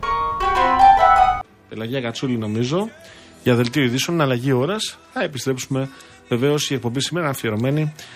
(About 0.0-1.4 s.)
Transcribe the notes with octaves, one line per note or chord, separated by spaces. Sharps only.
A#3 D#5 C#6
F#4 G4 G5
C4 F4 F#4 B4
G5 A5
B4 E5 F#5
F#5 G#5 D#6